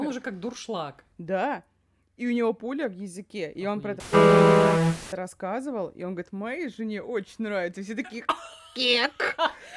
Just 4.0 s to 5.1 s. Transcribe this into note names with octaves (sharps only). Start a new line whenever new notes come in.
E3 G3 G#3 B4